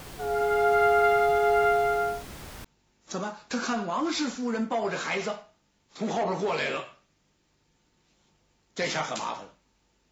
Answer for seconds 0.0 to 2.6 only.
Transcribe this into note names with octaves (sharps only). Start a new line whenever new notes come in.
G#4 F5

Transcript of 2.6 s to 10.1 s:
怎么？他看王氏夫人抱着孩子从后边过来了，这下可麻烦了。